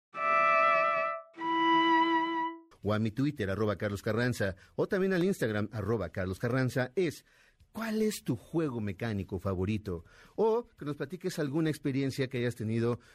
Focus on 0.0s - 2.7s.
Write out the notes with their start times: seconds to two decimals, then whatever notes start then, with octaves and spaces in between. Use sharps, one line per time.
0.18 D5 E5
1.39 E4 B5